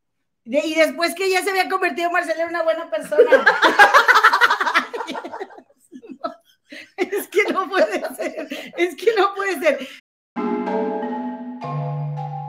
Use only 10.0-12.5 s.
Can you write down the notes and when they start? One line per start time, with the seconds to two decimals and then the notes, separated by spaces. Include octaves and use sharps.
10.36 G3 A#3 B3 D4 F4 G#4
10.66 C4 A4 D5 E5 G#5 A#5
11.02 A#3 B3
11.61 D3 D#5 F5 G#5 A5
12.17 G5 G#5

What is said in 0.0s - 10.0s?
De- y después que ya se había convertido Marcela en una buena persona. Es que no puede ser, es que no puede ser.